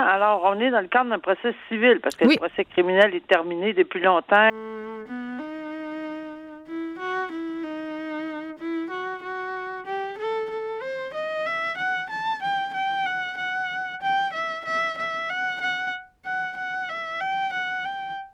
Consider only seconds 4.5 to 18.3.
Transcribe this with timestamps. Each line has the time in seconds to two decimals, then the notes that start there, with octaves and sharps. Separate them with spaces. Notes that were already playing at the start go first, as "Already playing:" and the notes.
Already playing: A3
5.07 B3
5.39 D#4
6.67 E4
6.99 F#4
7.32 E4
7.63 D#4
8.59 E4
8.90 F#4
9.23 F#4
9.86 G4
10.18 A4
10.50 A4
10.82 C5
11.14 D#5
11.46 E5
11.78 F#5
12.10 A5
12.42 G5
12.74 G5
13.06 F#5
13.37 F#5
14.02 G5
14.33 E5
14.65 E5
14.98 E5
15.30 F#5
15.61 F#5
16.25 F#5
16.57 F#5
16.89 E5
17.21 G5
17.53 F#5
17.85 G5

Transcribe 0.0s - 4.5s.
Alors, on est dans le cadre d'un procès civil parce que Oui. le procès criminel est terminé depuis longtemps.